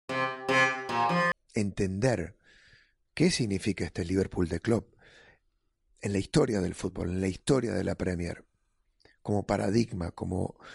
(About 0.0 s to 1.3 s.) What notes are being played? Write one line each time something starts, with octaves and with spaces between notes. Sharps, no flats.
C3
C3
A#2
F3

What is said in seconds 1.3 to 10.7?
entender qué significa este Liverpool de Klopp en la historia del fútbol, en la historia de la Premier, como paradigma, como